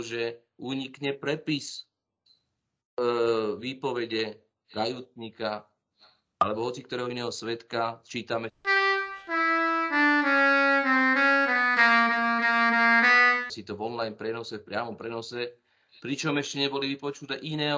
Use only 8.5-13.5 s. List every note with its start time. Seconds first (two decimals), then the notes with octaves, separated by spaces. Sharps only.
8.67 G4
9.29 E4
9.91 D4
10.23 C#4
10.84 C4
11.15 C#4
11.46 B3
11.77 A#3
12.09 A#3
12.40 A#3
12.71 A#3
13.02 B3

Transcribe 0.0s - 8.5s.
že unikne prepis e, výpovede kajutníka alebo hoci ktorého iného svetka, čítame